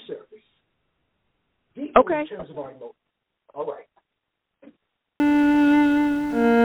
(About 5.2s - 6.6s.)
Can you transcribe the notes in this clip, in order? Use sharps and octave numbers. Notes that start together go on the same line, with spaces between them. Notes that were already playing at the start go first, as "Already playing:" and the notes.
Already playing: D4
A#3